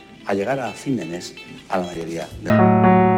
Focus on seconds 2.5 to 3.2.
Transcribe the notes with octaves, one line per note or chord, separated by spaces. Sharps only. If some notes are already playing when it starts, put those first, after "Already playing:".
Already playing: A2 D#5
F#3
F#3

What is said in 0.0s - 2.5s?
a llegar a fin de mes a la mayoría de